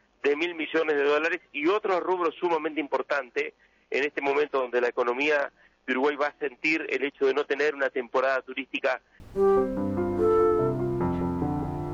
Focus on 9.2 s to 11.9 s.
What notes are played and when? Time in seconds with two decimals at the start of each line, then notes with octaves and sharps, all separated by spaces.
9.35 G3 G4
9.57 C4
9.77 G2
9.97 F4
10.19 F4 A4
10.39 F4
10.59 C3
10.79 F4
11.00 F2
11.21 F2
11.42 D3
11.63 D3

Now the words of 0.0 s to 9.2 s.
de mil millones de dólares y otro rubro sumamente importante en este momento donde la economía de Uruguay va a sentir el hecho de no tener una temporada turística